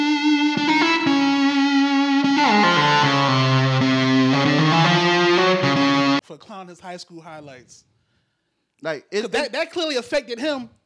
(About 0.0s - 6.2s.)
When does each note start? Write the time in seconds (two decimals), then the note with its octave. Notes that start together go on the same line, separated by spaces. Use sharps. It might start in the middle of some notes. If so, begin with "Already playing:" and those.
Already playing: D4
0.57 D4
0.68 D#4
0.81 E4
1.07 C#4
2.24 C#4
2.37 D4
2.50 G#3
2.63 F3
2.77 D3
3.03 C#3
3.28 C3
3.81 C3
4.33 C#3
4.45 D3
4.58 D#3
4.72 E3
4.84 F3
5.38 F#3
5.63 C#3
5.76 C#3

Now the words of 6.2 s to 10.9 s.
for clowning his high school highlights. like it, 'Cause that that clearly affected him.